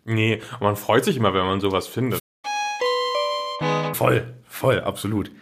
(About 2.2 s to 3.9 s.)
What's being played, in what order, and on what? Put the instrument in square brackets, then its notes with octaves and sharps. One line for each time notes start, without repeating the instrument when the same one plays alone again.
[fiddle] G#5
[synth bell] B4 B5 [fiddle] C6
[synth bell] D5
[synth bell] D#3 [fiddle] G#3 B3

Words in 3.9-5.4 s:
Voll, voll, absolut.